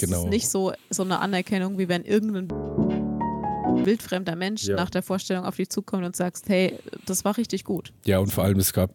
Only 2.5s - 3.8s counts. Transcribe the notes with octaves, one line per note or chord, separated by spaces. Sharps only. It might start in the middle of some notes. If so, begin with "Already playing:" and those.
Already playing: D2 D3 G#3 D4
D2 D3 F#3
A#5
G#5
B2 F#3 B3 D#4 F#5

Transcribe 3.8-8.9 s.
wildfremder Mensch Ja. nach der Vorstellung auf dich zukommt und sagst, hey, das war richtig gut. Ja, und vor allem, es gab